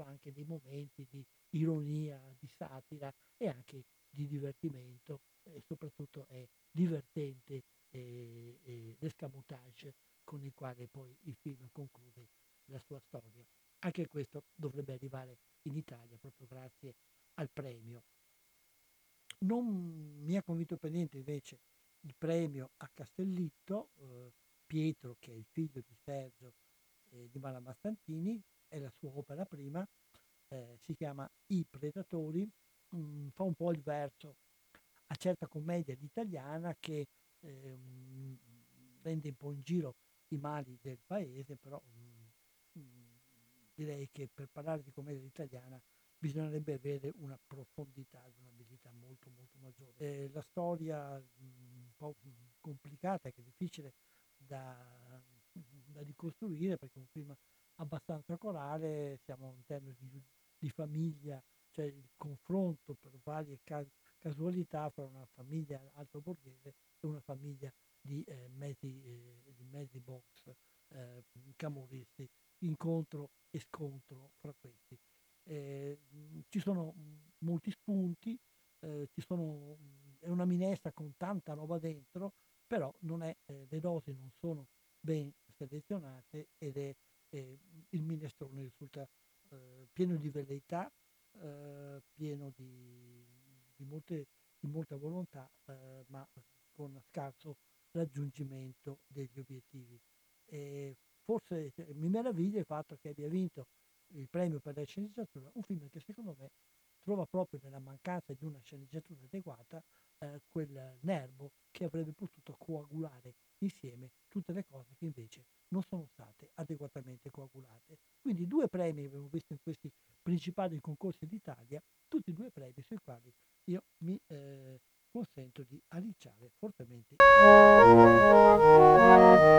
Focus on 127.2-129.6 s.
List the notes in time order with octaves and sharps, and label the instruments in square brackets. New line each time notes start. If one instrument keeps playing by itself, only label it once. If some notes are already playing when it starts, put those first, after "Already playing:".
Already playing: [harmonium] C#5
G#3
A#2 A#4
A#4
C#5
G#3
A#4
G#4
D#3 A#4
F#4
F#3 A#3 C#5
F#5
D#5
D#3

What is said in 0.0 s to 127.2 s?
anche dei momenti di ironia, di satira e anche di divertimento e soprattutto è divertente eh, eh, l'escamotage con il quale poi il film conclude la sua storia. Anche questo dovrebbe arrivare in Italia proprio grazie al premio. Non mi ha convinto per niente invece il premio a Castellitto, eh, Pietro che è il figlio di Sergio eh, di Malamastantini, è la sua opera prima, eh, si chiama I Predatori, mh, mm, fa un po' il verso a certa commedia italiana che mh, prende un po' in giro i mali del paese, però mh, direi che per parlare di commedia italiana bisognerebbe avere una profondità, un'abilità molto molto maggiore. Eh, la storia un po' complicata, che è difficile da, da ricostruire perché è un film abbastanza corale, siamo in termini di, di famiglia, cioè il confronto per varie cas- casualità fra una famiglia alto borghese e una famiglia di eh, mezzi, eh, di mezzi box eh, camorristi, incontro e scontro fra questi. Eh, ci sono molti spunti, eh, sono, è una minestra con tanta roba dentro, però è, eh, le dosi non sono ben selezionate ed è, il minestrone risulta eh, pieno di velleità, eh, pieno di, di, molte, di, molta volontà, eh, ma con scarso raggiungimento degli obiettivi. E forse mi meraviglia il fatto che abbia vinto il premio per la sceneggiatura, un film che secondo me trova proprio nella mancanza di una sceneggiatura adeguata eh, quel nervo che avrebbe potuto coagulare insieme tutte le cose che invece non sono state adeguatamente coagulate. Quindi due premi abbiamo visto in questi principali concorsi d'Italia, tutti e due premi sui quali io mi eh, consento di aliciare fortemente